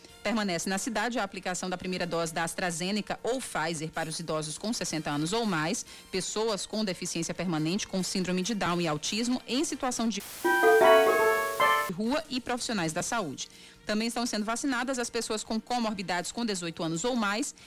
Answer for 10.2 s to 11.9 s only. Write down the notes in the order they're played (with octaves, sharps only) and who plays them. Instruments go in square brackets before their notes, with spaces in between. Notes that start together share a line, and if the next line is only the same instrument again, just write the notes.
[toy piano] F4 [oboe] G5
[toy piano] F#4 A4 F5
[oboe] C#4 [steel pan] F#4 B5 [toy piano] E5 A#5
[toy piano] G4 A#4 [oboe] C#5
[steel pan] A4
[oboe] A4 [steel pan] D5 C6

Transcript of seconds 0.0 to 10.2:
Permanece na cidade a aplicação da primeira dose da AstraZeneca ou Pfizer para os idosos com 60 anos ou mais, pessoas com deficiência permanente, com síndrome de Down e autismo, em situação de